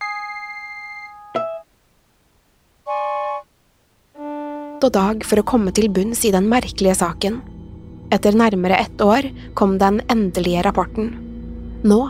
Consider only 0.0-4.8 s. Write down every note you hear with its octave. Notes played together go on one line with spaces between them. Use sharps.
G#5 D#6 G#6 C7
E5
D5 G#5 C6 C#6
D4